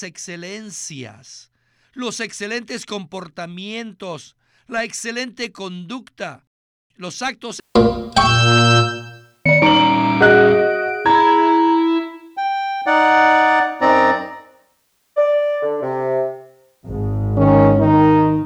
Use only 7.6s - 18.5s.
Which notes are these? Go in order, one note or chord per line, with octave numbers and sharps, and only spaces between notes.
A#2
A#2 G5 C#6 E6 G6
D#3 D5 C#7
G3 C#4 D#4 A#5 D7 F#7
F#4 G#4 D#5 F#6
E4 A#5 B5 G#6
G5
D#4 D5 F#5
F#2 C4 D#4 D5 A#5
D5
D3
C3
G#1 G#2
D#3 C#4
D#3 D#4